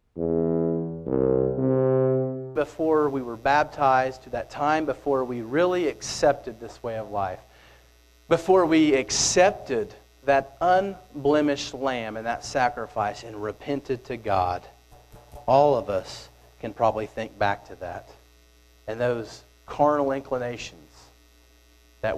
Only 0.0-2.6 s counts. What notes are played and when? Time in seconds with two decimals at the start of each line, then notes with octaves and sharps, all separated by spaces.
0.17 E2
1.06 C2
1.58 C3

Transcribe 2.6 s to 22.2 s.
before we were baptized, to that time before we really accepted this way of life, before we accepted that unblemished lamb and that sacrifice and repented to God, all of us can probably think back to that and those carnal inclinations that